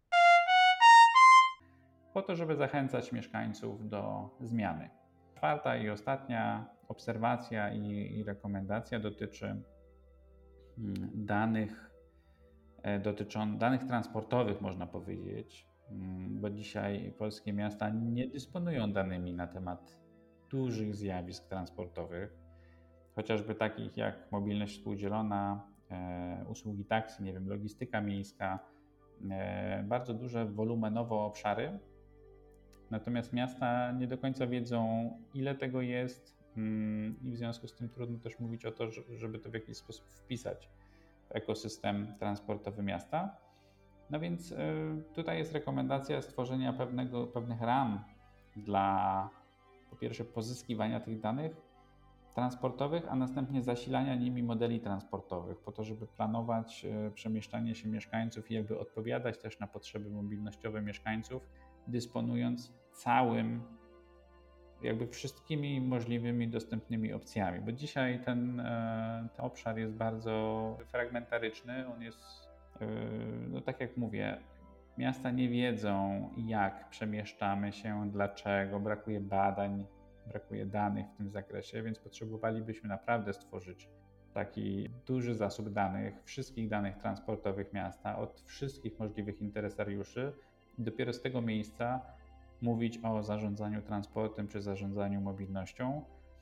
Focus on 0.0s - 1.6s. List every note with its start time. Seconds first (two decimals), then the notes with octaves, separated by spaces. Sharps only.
0.12 F5
0.47 F#5
0.81 A#5
1.15 C6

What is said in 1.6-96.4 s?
po to, żeby zachęcać mieszkańców do zmiany. Czwarta i ostatnia obserwacja i, i rekomendacja dotyczy mm, danych, e, dotyczą danych transportowych, można powiedzieć, mm, bo dzisiaj polskie miasta nie dysponują danymi na temat dużych zjawisk transportowych, chociażby takich jak mobilność współdzielona, e, usługi taksy, nie wiem, logistyka miejska, e, bardzo duże wolumenowo obszary, Natomiast miasta nie do końca wiedzą, ile tego jest, i w związku z tym trudno też mówić o to, żeby to w jakiś sposób wpisać w ekosystem transportowy miasta. No więc e, tutaj jest rekomendacja stworzenia pewnego, pewnych ram dla po pierwsze pozyskiwania tych danych transportowych, a następnie zasilania nimi modeli transportowych, po to, żeby planować e, przemieszczanie się mieszkańców i jakby odpowiadać też na potrzeby mobilnościowe mieszkańców dysponując całym, jakby wszystkimi możliwymi dostępnymi opcjami, bo dzisiaj ten, e, ten obszar jest bardzo fragmentaryczny, on jest, e, no tak jak mówię, miasta nie wiedzą, jak przemieszczamy się, dlaczego, brakuje badań, brakuje danych w tym zakresie, więc potrzebowalibyśmy naprawdę stworzyć taki duży zasób danych, wszystkich danych transportowych miasta, od wszystkich możliwych interesariuszy, dopiero z tego miejsca mówić o zarządzaniu transportem czy zarządzaniu mobilnością.